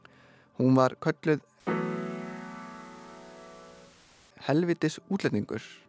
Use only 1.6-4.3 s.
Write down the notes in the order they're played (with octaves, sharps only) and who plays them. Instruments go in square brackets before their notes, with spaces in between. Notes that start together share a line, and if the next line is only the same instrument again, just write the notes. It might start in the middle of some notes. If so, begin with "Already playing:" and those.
[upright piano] E3 F#3 A3 B3